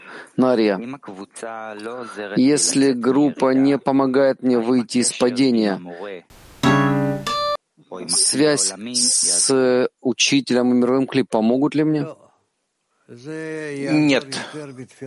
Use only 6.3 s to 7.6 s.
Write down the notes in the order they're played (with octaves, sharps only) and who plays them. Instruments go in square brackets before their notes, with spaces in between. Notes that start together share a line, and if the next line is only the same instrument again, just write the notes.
[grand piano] C#3 G3 D4 [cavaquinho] C#5 E5
[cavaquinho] D5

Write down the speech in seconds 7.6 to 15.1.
связь с учителем и мировым кли помогут ли мне? Нет.